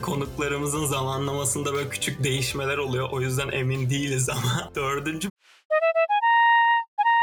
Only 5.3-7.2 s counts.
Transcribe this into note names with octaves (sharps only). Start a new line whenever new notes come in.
D#5
E5
E5
G#5
A#5
G#5
A#5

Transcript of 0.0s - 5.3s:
Konuklarımızın zamanlamasında böyle küçük değişmeler oluyor. O yüzden emin değiliz ama 4.